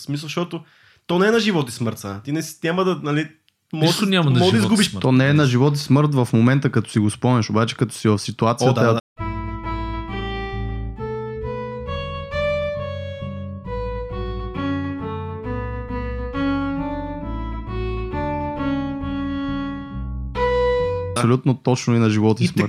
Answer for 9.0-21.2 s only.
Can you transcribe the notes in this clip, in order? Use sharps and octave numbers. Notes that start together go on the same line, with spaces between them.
A1 G2 F#3 A3 E4
A1 G2 F#3 A3 E4
A1 A2 G3 C#4 G4
A1 A2 G3 C#4
C#2 B2 A3 A4
C#2 B2 A3 B4
E1 E2 D3 G3 C#5
E1 E2 D3 G3 D5
F#2 C#3 G3 C#5
F#2 C#3 G3
A1 G2 F#3 B4
A1 G2 F#3 F#4
F#2 D3 F#3 C#4
F#2 D3 F#3 A3
B1 A2 F#3 A3 B3
B1 A2 F#3 A3 B3
F#1 F#2 E3 C#4
F#1 F#2 E3 D4
A1 A2 F#3 A3 E4
A1 A2 F#3 A3 F#4
E1 E2 D3 A3 D4
E1 E2 D3 A3 C#4
E1 E2 C#3 G3 C#4
E1 E2 C#3 G3
B1 B2 G3
B1 B2 G3 B4
G1 F#2 E3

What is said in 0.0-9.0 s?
В смисъл, защото то не е на живот и смъртта. Ти не, няма да, нали, Нищо няма на може да и изгубиш смърт. То не е на живот и смърт в момента, като си го спомняш, обаче като си в ситуацията О, да, е да.